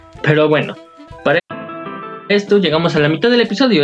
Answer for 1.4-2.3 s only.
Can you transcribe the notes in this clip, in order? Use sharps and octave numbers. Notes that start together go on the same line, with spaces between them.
E3 A3 C4 E4
E4
E3 G3 C4 G4
A4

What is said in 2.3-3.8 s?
esto llegamos a la mitad del episodio,